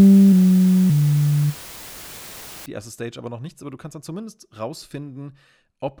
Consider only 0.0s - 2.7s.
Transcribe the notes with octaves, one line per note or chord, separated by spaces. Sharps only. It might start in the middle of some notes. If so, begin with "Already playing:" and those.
Already playing: G3
F#3
D3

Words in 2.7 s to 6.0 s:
die erste Stage aber noch nichts, aber du kannst dann zumindest rausfinden, ob